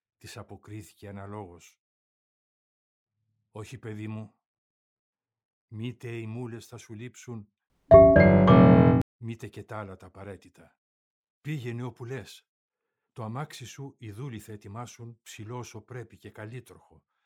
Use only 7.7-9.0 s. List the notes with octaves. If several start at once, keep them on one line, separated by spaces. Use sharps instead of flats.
D1 G1 F2 C#4 G4 E5
G1 E3 F#3 D5 C7
F1 A#2 E3 A3 C4 D6